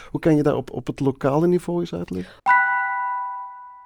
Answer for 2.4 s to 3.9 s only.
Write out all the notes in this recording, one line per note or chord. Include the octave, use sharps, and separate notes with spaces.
G5 B5 F#6 B6